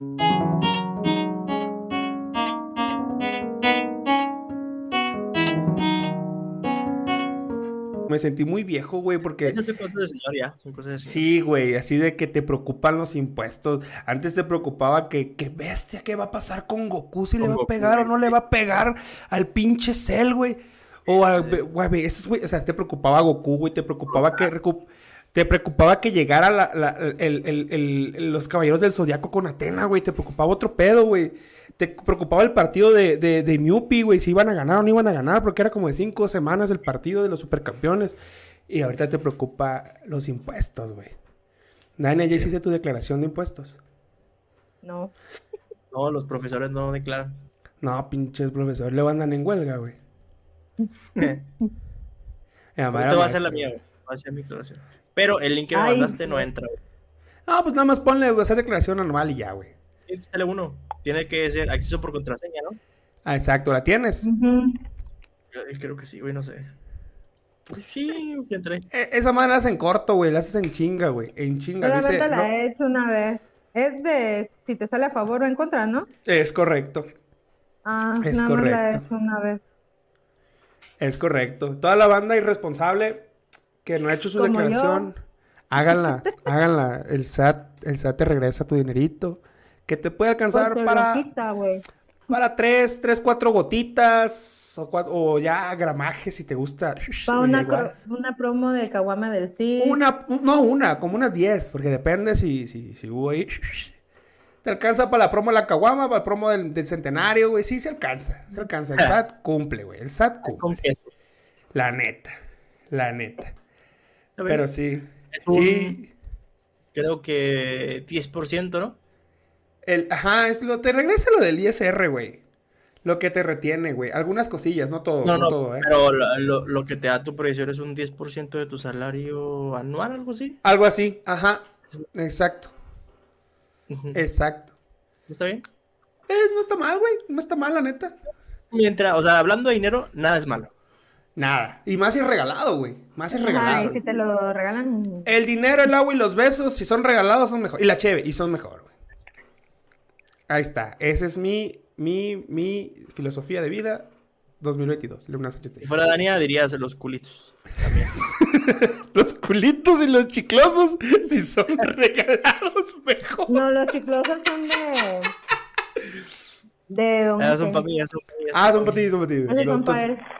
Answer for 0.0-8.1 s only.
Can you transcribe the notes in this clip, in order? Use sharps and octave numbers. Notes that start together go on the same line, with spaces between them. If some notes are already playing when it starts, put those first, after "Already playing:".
Already playing: C#3
E3 G#4
F#3
E3
E3
F#3 A#4
G#3
F#3 D#4
G#3 C#4
C#4 F#4
A#3 D#4
A#3 C#4
C#4
B3
B3
G#3 B3
A#3
B3 D#4
C#4
C#4
B3 F#4
G#3
E3 E4
D#3
E3
F#3
F#3 D#4
D#3
B3 C#4
C#4
C#4 F#4
A#3
G#3